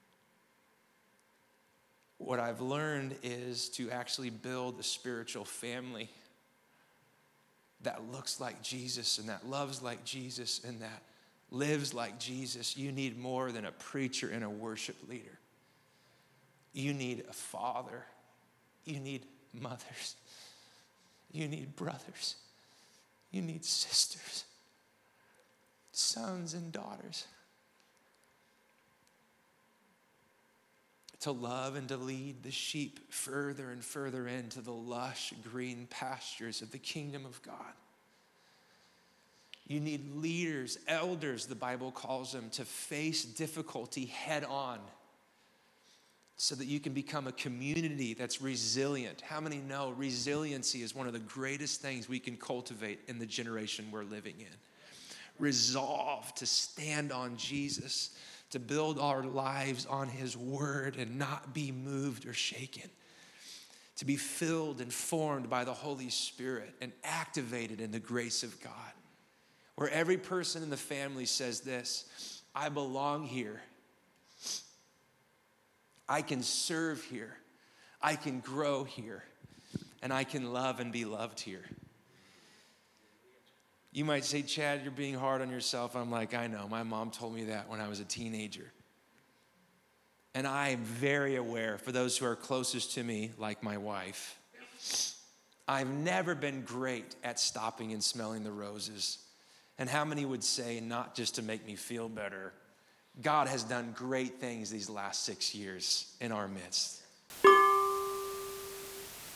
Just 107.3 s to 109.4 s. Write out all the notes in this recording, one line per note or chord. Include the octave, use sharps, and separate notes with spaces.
G4 D6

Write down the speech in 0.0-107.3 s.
What I've learned is to actually build a spiritual family that looks like Jesus and that loves like Jesus and that lives like Jesus. You need more than a preacher and a worship leader. You need a father. You need mothers. You need brothers. You need sisters, sons and daughters. To love and to lead the sheep further and further into the lush green pastures of the kingdom of God. You need leaders, elders, the Bible calls them, to face difficulty head on so that you can become a community that's resilient. How many know resiliency is one of the greatest things we can cultivate in the generation we're living in? Resolve to stand on Jesus, to build our lives on His word and not be moved or shaken, to be filled and formed by the Holy Spirit and activated in the grace of God. Where every person in the family says this I belong here I can serve here, I can grow here, and I can love and be loved here. You might say, Chad, you're being hard on yourself. I'm like, I know. My mom told me that when I was a teenager. And I am very aware, for those who are closest to me, like my wife, I've never been great at stopping and smelling the roses. And how many would say, not just to make me feel better, God has done great things these last six years in our midst.